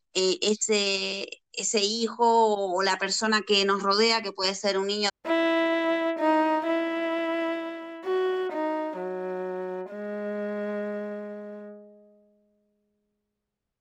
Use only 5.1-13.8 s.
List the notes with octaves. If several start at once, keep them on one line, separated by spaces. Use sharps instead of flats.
E4
D#4
E4
F#4
D#4
F#3
G#3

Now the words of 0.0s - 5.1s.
eh, ese, ese hijo o la persona que nos rodea, que puede ser un niño